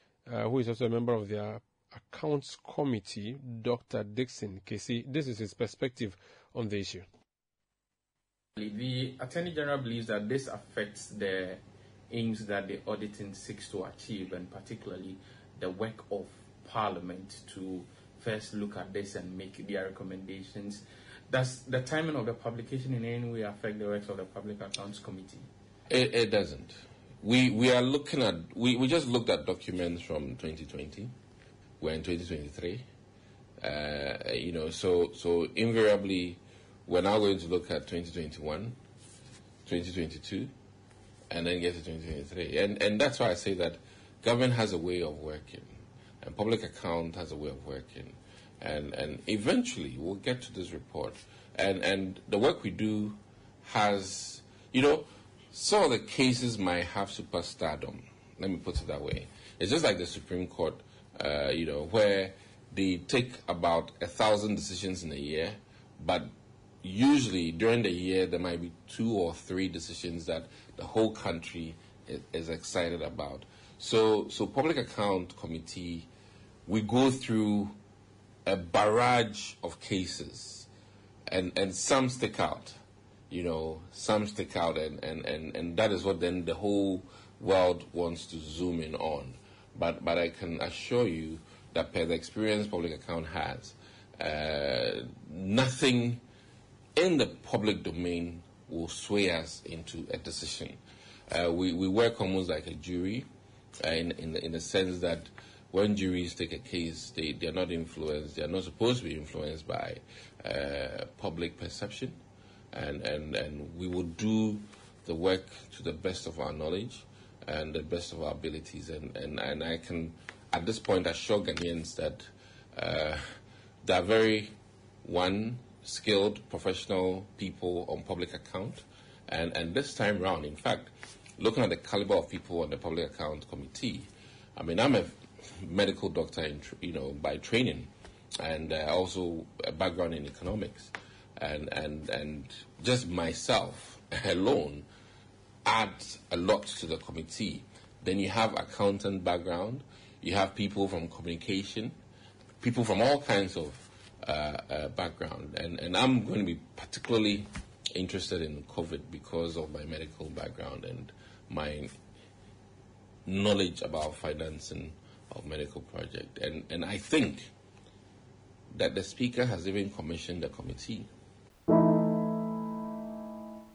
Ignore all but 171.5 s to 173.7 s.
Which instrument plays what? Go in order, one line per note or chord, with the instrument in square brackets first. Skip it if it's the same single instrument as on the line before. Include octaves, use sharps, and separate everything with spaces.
[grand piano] E3 A3 D#4 E4